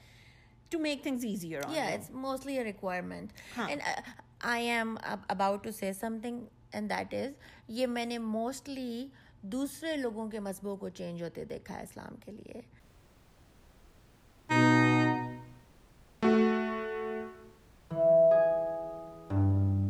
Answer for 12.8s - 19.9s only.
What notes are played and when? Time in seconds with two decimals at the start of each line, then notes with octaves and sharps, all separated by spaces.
14.50 B2 D#4
16.22 A3 F#4
17.90 E3
18.31 G#4
19.30 G2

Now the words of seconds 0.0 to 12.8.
to make things easier mostly requirement I'm about to say something and that is یہ میں نے موسٹلی دوسرے لوگوں کے مذہبوں کو چینج ہوتے دیکھا ہے اسلام کے لیے